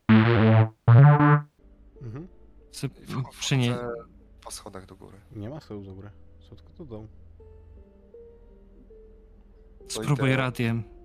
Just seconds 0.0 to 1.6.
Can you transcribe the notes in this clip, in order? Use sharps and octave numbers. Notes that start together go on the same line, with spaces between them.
A2
A#2
G2
A2
A#2
C#3
D3
D3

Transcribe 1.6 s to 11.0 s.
Mhm. Sy- Przynie... po schodach do góry. Nie ma schodów do góry. Są tylko do dołu. Spróbuj te- radiem